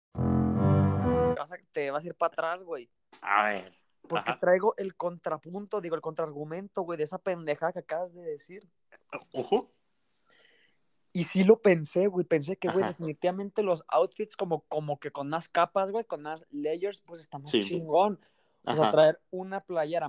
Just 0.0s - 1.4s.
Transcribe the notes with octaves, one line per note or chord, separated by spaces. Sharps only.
F1
G2 D3
E2 B3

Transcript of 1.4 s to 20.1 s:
vas a, te vas a ir para atrás, güey. A ver. Porque Ajá. traigo el contrapunto, digo, el contraargumento, güey, de esa pendejada que acabas de decir. Ojo. Y sí lo pensé, güey. Pensé que, güey, Ajá. definitivamente los outfits como, como que con más capas, güey, con más layers, pues está más Sí. chingón. Sea, Ajá. traer una playera